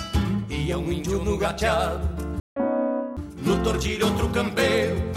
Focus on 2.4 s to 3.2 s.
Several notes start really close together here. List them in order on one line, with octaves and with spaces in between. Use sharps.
C#4 B3 D#4